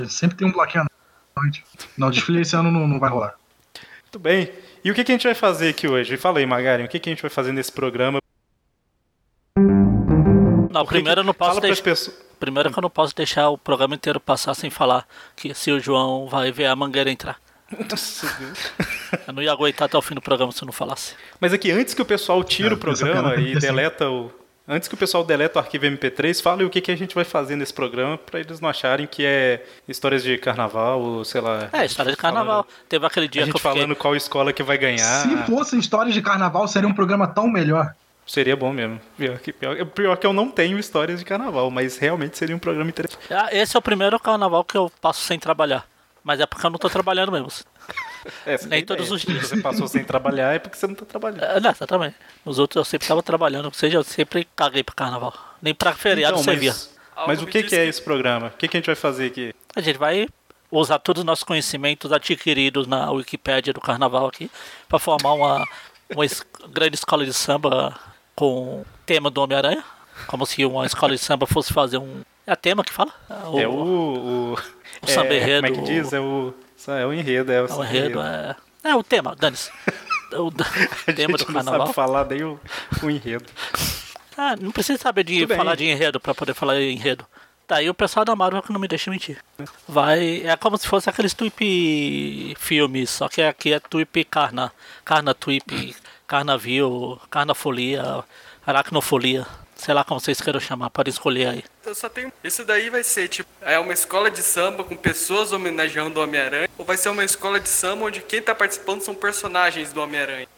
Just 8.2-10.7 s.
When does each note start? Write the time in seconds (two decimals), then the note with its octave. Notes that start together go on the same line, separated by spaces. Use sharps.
9.57 G3
9.69 G2
9.83 A1
10.08 D2 D#3
10.25 G#1 G#2 G3
10.45 A2 F3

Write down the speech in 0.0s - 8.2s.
é, sempre tem um bloquinho à noite. Não, desfile esse ano não, não vai rolar. Muito bem. E o que, que a gente vai fazer aqui hoje? Fala aí, o que, que a gente vai fazer nesse programa?